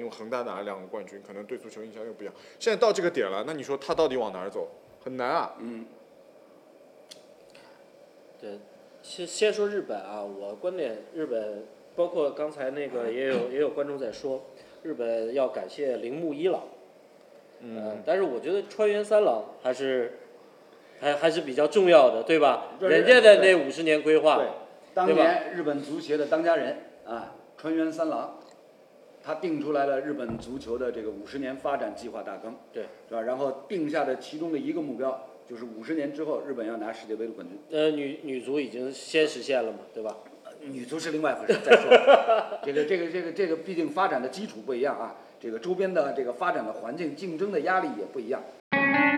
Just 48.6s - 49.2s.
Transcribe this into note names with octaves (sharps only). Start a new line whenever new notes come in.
C#4
D4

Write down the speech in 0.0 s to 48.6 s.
因为恒大拿了两个冠军，可能对足球印象又不一样。现在到这个点了，那你说他到底往哪儿走？很难啊。嗯，对，先先说日本啊，我观点日本，包括刚才那个也有也有观众在说，日本要感谢铃木一郎，嗯，但是我觉得川原三郎还是还还是比较重要的，对吧？人家的那五十年规划对，，当年日本足协的当家人啊，川原三郎，他定出来了日本足球的这个五十年发展计划大纲，对，是吧？然后定下的其中的一个目标就是五十年之后日本要拿世界杯的冠军。呃，女女足已经先实现了嘛，对吧？女足是另外一回事，再说。这个这个这个这个，毕竟发展的基础不一样啊，这个周边的这个发展的环境、竞争的压力也不一样，